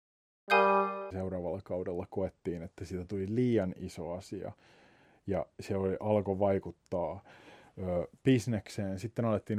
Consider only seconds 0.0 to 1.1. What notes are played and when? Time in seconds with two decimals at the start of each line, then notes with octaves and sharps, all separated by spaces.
0.50 G3 A#4 F5 G#5 D#6 G6